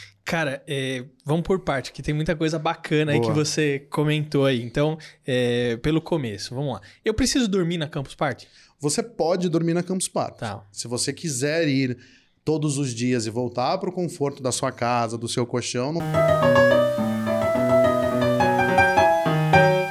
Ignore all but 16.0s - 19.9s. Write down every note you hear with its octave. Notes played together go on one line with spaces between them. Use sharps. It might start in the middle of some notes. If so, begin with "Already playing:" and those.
Already playing: D#3
D#4 E5
D#5
B2 C#5
C#5
D#4 D5
A2
E4 D5
E5
B2 E5
E5
E4 D#5
D#5
B2
D5
F#3 G#5
G5
F#3
G5
E4 G#5
D#3
F#3 G5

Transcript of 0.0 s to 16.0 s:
Cara, é, vamos por parte, que tem muita coisa bacana Boa. aí que você comentou aí. Então, é, pelo começo, vamos lá. Eu preciso dormir na Campus Party? Você pode dormir na Campus Party. Tá. Se você quiser ir todos os dias e voltar para o conforto da sua casa, do seu colchão, não